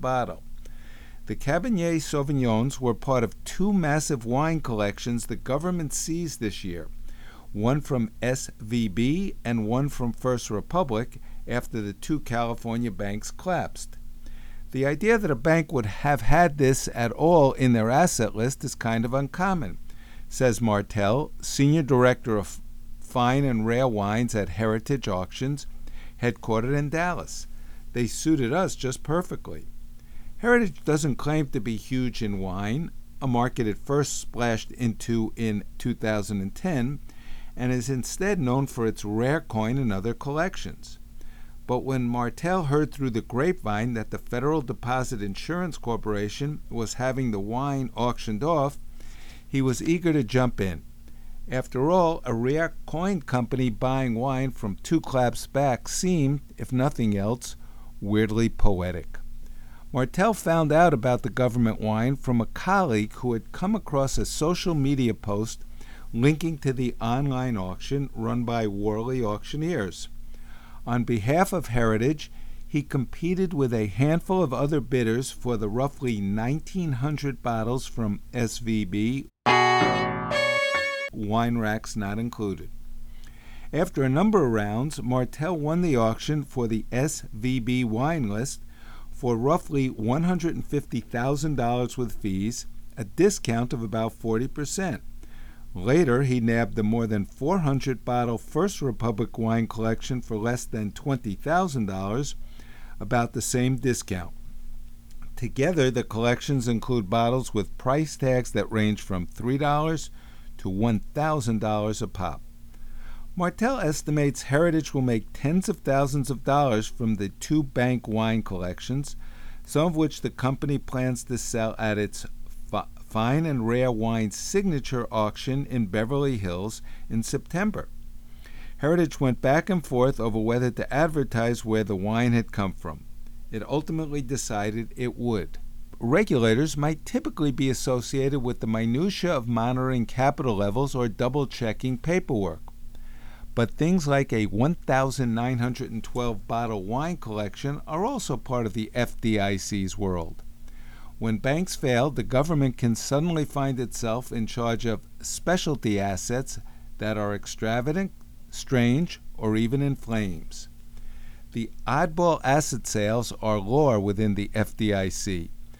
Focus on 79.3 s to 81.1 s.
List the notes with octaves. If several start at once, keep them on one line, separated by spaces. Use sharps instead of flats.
B2 F#4 G#4 G#5
A1
C#5 D5 C#6
A6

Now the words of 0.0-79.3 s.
bottle. The Cabernet Sauvignons were part of two massive wine collections the government seized this year one from SVB and one from First Republic after the two California banks collapsed. The idea that a bank would have had this at all in their asset list is kind of uncommon, says Martell, Senior Director of Fine and Rare Wines at Heritage Auctions, headquartered in Dallas. They suited us just perfectly. Heritage doesn't claim to be huge in wine, a market it first splashed into in 2010 and is instead known for its rare coin and other collections. But when Martell heard through the grapevine that the Federal Deposit Insurance Corporation was having the wine auctioned off, he was eager to jump in. After all, a rare coin company buying wine from two claps back seemed, if nothing else, weirdly poetic. Martell found out about the government wine from a colleague who had come across a social media post linking to the online auction run by Worley Auctioneers. On behalf of Heritage, he competed with a handful of other bidders for the roughly 1,900 bottles from SVB,